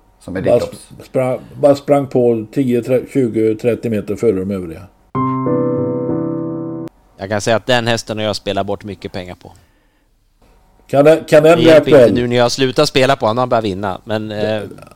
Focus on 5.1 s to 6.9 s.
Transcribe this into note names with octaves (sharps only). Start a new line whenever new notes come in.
C3 C6
E3 B3 D4
C3
E3 B3 D4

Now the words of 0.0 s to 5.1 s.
Som Bara, Elitlopps. sprang, bara sprang på 10, 30, 20, 30 meter före de övriga.